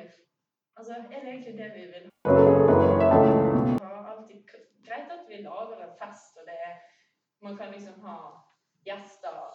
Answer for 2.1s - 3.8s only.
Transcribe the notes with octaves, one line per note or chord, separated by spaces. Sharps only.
F#1 F#2 C#3 F#3 C#4 B4
A4
G#4
A4
F#1 F#2 E3 B4
C#5
C#5
E5
C#2 C#3 E3 A3 A5
B2